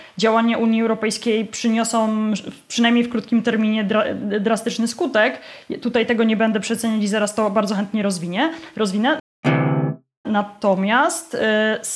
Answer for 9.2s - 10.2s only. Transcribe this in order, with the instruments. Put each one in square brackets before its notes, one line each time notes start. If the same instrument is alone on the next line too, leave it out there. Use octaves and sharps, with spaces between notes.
[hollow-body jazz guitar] D2 C3 E3